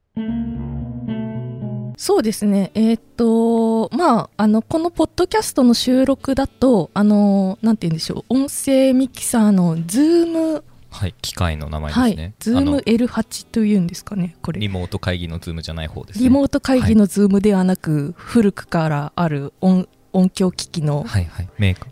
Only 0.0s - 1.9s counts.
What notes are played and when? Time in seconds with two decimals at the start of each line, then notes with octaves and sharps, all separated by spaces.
0.17 A3
0.28 C#2 A#3
0.55 C#2
0.81 B2
1.08 B2 A3
1.35 B2
1.61 B2 G#3